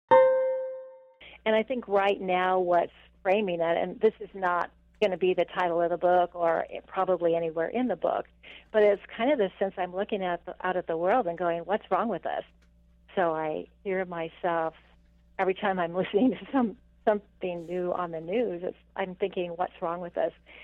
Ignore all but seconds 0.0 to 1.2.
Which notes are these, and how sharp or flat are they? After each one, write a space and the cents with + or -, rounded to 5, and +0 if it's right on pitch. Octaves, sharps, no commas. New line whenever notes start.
C5 +0 A#5 -40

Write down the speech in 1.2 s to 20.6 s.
And I think right now what's framing it, and this is not going to be the title of the book or probably anywhere in the book, but it's kind of the sense I'm looking at the, out at the world and going, what's wrong with us? So I hear myself every time I'm listening to some something new on the news. It's, I'm thinking, what's wrong with us?